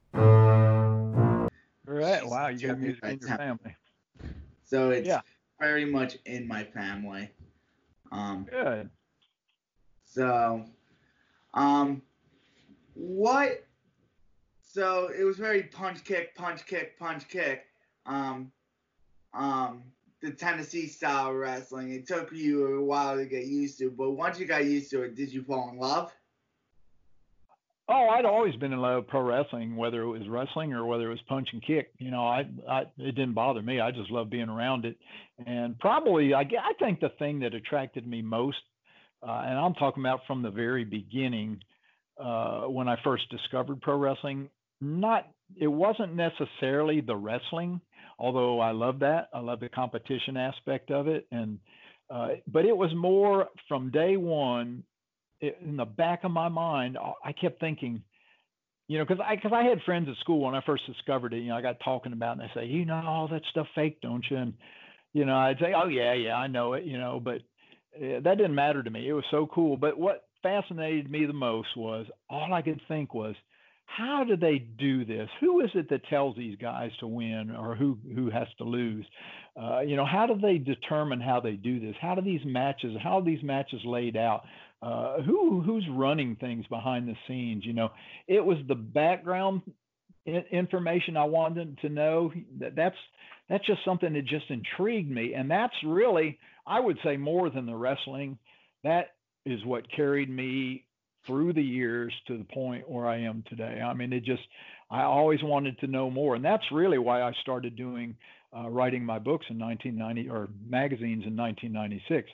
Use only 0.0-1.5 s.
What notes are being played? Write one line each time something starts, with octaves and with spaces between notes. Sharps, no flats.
A2
A#1